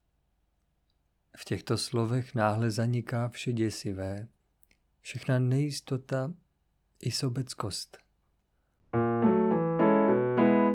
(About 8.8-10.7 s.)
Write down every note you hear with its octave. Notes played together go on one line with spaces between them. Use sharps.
A#2
F#3 A3
E3
G#3 C#4 E4 A4
B2
G#3 B3 E4